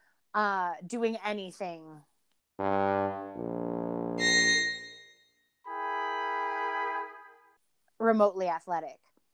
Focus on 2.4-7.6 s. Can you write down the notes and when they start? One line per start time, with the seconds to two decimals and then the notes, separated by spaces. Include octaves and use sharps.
2.59 G2
3.36 A#1
4.21 A#6 C7
5.67 E4 G#4 A#4 G5 B5